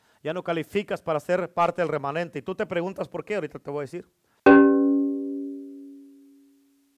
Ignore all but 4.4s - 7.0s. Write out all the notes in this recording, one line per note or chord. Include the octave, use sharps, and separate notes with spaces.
C#4 G4 B4 D5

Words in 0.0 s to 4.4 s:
ya no calificas para ser parte del remanente. Y tú te preguntas por qué, ahorita te voy a decir.